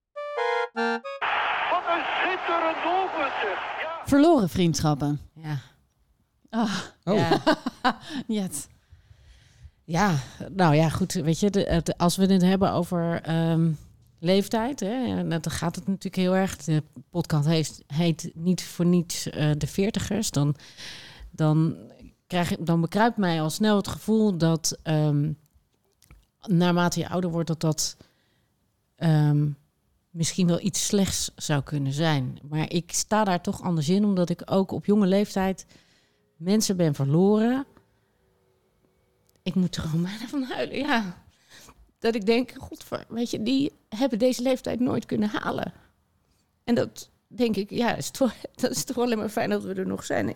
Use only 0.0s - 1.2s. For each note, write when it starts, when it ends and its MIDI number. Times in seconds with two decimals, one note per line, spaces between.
0.17 0.37 74
0.37 0.64 70
0.37 0.64 71
0.37 0.64 77
0.37 0.64 80
0.37 0.64 84
0.77 0.96 58
0.77 0.96 79
0.77 0.96 81
0.77 0.96 89
1.05 1.16 73
1.05 1.16 87